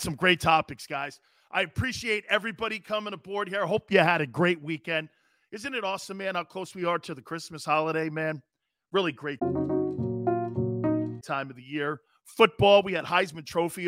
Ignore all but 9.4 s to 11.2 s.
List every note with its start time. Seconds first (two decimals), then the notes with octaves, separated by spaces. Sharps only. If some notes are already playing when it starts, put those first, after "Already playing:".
9.41 F2 C#3 F#3 F4
9.55 D#4 F#4
9.69 D#4 F#4
9.98 A#2 F#3
10.27 F4
10.55 A#2 F#3
10.84 D#4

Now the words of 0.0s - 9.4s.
some great topics, guys. I appreciate everybody coming aboard here. I hope you had a great weekend. Isn't it awesome, man, how close we are to the Christmas holiday, man? Really great